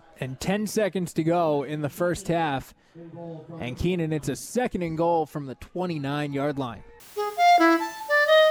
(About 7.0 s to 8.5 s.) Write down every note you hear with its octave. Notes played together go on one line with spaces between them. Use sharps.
G#4
F5
E4
A5
D5
D#5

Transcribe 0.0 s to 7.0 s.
and 10 seconds to go in the first half. And Keenan, it's a second and goal from the 29 yard line.